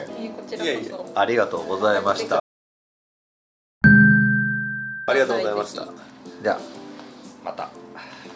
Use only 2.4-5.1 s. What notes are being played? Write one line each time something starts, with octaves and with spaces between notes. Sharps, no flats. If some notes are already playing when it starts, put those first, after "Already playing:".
C3 D#3 G#3 G6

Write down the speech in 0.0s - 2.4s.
えーこちらいやいや。ありがとうございました。